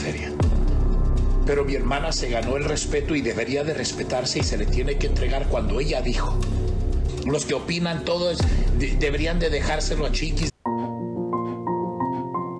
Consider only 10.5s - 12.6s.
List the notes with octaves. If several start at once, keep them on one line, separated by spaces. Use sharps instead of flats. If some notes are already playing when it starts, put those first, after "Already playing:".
A#2 A#5
A#2
F3
F3
A#2 C6
A#2
F3 A#5
F3
C3 A#5
C3
F3 C6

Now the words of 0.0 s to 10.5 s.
feria. Pero mi hermana se ganó el respeto y debería de respetarse y se le tiene que entregar cuando ella dijo los que opinan todo es, deberían de dejárselo a Chiquis,